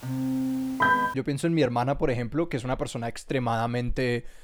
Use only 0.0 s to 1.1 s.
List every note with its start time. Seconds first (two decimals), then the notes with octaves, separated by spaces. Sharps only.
0.03 C3
0.80 D#3 G#3 B3 B5 G6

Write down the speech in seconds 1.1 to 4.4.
yo pienso en mi hermana, por ejemplo, que es una persona extremadamente